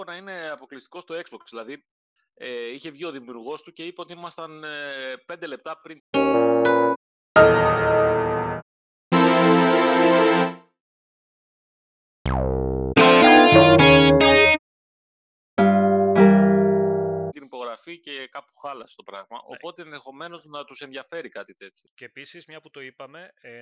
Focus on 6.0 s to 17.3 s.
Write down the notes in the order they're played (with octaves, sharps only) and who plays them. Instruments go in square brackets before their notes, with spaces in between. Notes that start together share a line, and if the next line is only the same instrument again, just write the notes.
[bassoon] D#2 [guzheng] C#4
[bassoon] A#2
[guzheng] B4
[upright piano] D#1 E2 A4 D#5 F6
[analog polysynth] F3 C4 E4 A4 A#4 C5
[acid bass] C2
[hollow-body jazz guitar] D3 A3 [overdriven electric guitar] F3 C5 [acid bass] C4
[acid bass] B3 [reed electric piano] D#4 G5 G#6 [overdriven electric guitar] F4
[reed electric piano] F#2 E4 C#5 [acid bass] D#3
[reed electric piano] D#2 C#5 [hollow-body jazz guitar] C#3 [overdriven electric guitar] C#4
[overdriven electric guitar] D#4 [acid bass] G#4
[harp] G2 F4
E3 G3 A#4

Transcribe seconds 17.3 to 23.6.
την υπογραφή και κάπου χάλασε το πράγμα. Ναι. Οπότε ενδεχομένως να τους ενδιαφέρει κάτι τέτοιο. Και επίσης, μια που το είπαμε, ε,